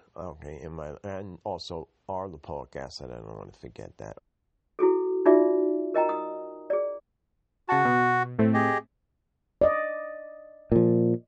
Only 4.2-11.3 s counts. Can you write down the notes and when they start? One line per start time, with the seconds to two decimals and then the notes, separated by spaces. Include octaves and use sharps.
4.79 E4 F#4 G#4 A4
5.26 D#4 F4 F#4 G#4 D5 E5
5.94 A#4 D#5 G5 A#5
6.09 D#6
6.70 G#4 D5
7.69 C#3 F#4 F#5 A5
7.85 B2
8.39 A2 A3 C4
8.54 G4 G#4 D#5
9.61 D5 D#5
10.72 A#2 F3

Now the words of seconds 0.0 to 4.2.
okay, in my, and also R-lipoic acid, I don't want to forget that.